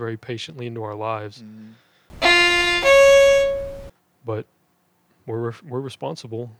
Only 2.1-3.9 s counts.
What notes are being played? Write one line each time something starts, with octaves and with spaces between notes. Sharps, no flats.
F4
C#5